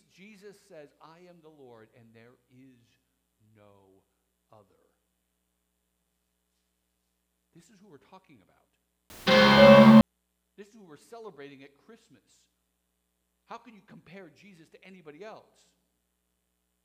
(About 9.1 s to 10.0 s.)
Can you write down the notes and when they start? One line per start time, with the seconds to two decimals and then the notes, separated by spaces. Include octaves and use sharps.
9.27 C#2 G2 C5
9.58 A3 C#5